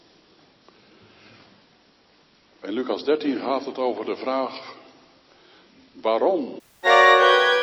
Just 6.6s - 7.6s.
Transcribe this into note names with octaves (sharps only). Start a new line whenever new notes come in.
F#4 A#4 C#5 D5 F5 A#6
B4 G5 G6 G#6